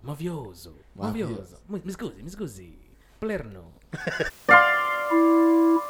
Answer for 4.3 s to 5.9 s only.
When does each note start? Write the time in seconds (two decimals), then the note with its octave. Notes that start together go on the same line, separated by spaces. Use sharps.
4.48 D5 F5 C6
5.11 E4